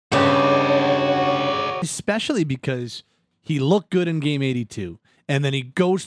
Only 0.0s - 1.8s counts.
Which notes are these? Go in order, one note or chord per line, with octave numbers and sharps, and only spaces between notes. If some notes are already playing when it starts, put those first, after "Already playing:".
G2 C#3 G#3 C4 F#4 C#5 D5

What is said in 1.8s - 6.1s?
especially because he looked good in game 82 and then he goes